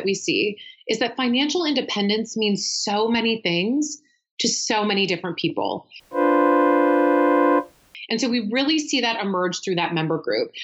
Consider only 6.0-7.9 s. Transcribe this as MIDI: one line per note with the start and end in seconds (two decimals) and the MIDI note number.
6.13 7.58 62
6.13 7.58 65
6.13 7.58 71
6.13 7.58 72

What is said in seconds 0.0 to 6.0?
we see is that financial independence means so many things to so many different people.